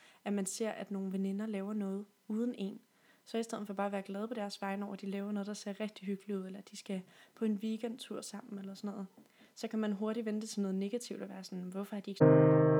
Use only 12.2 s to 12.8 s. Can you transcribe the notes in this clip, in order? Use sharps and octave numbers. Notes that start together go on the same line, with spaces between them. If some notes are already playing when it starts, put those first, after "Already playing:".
Already playing: C3 D#3 C4